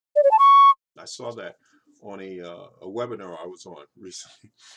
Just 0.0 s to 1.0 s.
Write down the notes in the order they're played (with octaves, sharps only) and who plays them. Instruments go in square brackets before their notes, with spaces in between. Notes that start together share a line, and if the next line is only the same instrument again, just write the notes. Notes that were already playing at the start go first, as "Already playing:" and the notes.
[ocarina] D5
C#5
A5
C#6